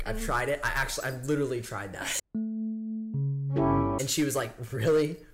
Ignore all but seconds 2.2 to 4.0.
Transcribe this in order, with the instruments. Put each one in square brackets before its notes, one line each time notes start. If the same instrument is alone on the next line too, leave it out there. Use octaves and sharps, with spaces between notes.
[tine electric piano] A3
C#3
[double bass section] G1 C#4 [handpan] E4 G4 A4